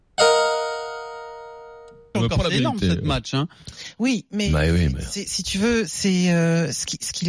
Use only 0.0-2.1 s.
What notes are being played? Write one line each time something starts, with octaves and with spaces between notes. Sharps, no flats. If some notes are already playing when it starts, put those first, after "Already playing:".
A#4 D#5 F5 F#5